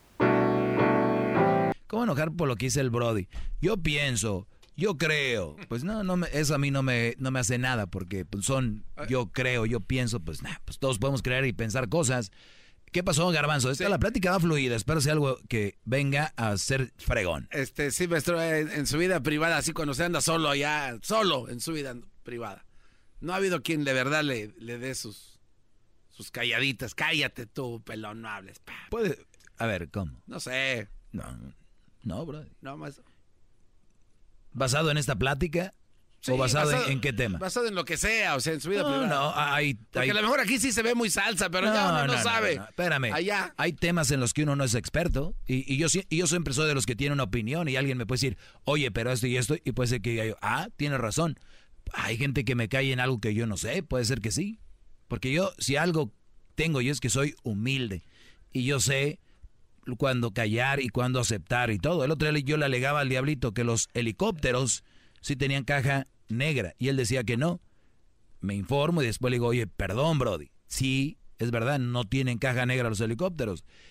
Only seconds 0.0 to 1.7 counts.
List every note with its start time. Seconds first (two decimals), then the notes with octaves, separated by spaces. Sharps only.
0.20 C2 B2 A3 D4
0.77 C2 B2 A3 D4
1.35 A2 E3 G3 C4 G4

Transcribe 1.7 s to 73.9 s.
¿Cómo enojar por lo que dice el Brody? Yo pienso, yo creo. Pues no, no me- eso a mí no me, no me hace nada porque pues, son, yo creo, yo pienso, pues nada, pues todos podemos creer y pensar cosas. ¿Qué pasó, Garbanzo? Esta la plática va fluida. Espero sea algo que venga a ser fregón. Este, sí, maestro, en, en su vida privada, así cuando se anda solo allá, solo en su vida privada. No ha habido quien de verdad le, le dé sus, sus calladitas. Cállate tú, pelón, no hables. pa. Puede, a ver, ¿cómo? No sé. No, no, Brody. No, más. ¿Basado en esta plática? Sí, ¿O basado, en, en qué tema? Basado en lo que sea, o sea, en su vida No, privada. no, hay- Porque hay- a lo mejor aquí sí se ve muy salsa, pero ya uno no, sabe. Espérame. Allá. Hay temas en los que uno no es experto. Y, y yo, y yo siempre soy de los que tiene una opinión. Y alguien me puede decir, oye, pero esto y esto. Y puede ser que diga yo, ah, tienes razón. Hay gente que me cae en algo que yo no sé. Puede ser que sí. Porque yo, si algo tengo yo es que soy humilde. Y yo sé cuándo callar y cuándo aceptar y todo. El otro día yo le alegaba al diablito que los helicópteros sí tenían caja negra. Y él decía que no me informo y después le digo, oye, perdón, Brody. Sí, es verdad, no tienen caja negra los helicópteros.